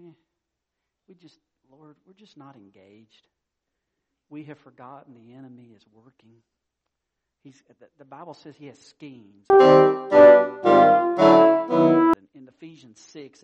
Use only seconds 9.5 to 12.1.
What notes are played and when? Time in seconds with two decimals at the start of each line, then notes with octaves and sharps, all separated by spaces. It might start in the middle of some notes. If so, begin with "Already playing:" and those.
Already playing: G4
9.59 D#3 G3 C4
10.11 B2 G3 B3 D4
10.64 G#2 D#3 G3 C4 F4
11.17 D3 F#3 A3 C#4 E4
11.69 D#3 F#3 B3 E4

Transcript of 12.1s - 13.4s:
and in Ephesians 6,